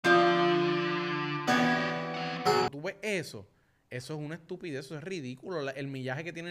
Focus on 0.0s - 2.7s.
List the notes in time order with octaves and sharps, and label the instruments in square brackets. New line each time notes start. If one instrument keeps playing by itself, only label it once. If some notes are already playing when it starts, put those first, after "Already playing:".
[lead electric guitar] D3 [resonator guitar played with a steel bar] F3 F4 D5
[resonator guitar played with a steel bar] E3 C#5 D5 [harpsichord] B3 [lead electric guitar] F#4 G4
[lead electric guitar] C4 F#5
[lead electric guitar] B1 [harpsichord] F#3 G#4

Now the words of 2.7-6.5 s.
tú ves eso, eso es una estupidez. Eso es ridículo. La- el millaje que tiene